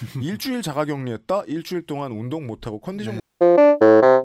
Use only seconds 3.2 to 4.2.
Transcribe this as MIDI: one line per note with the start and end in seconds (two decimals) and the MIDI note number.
3.41 3.57 53
3.57 3.72 62
3.81 3.99 45
4.02 4.17 48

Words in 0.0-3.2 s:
일주일 자가격리했다? 일주일 동안 운동 못하고 컨디션 네.